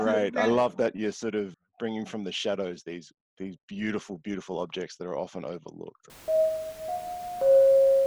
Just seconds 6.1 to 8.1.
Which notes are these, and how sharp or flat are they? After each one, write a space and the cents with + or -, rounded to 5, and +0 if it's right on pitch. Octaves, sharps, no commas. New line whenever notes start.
D#5 +35
F5 +40
C#5 -40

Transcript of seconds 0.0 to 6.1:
great. I love that you're sort of bringing from the shadows these these beautiful, beautiful objects that are often overlooked.